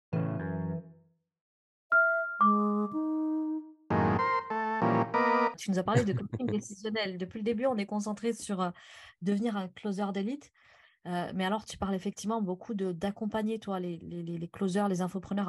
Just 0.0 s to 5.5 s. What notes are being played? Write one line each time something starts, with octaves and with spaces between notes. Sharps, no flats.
A2 C#3 E3
F#2
E5 F6
G#3 D6
D#4
F#2 A2 D#3 G#3 A#3
A#4 C5 C6
A3 A4
A#2 E3 F3 G3 A#3 C#4
A#3 B3 A#4 B4 D#5 D6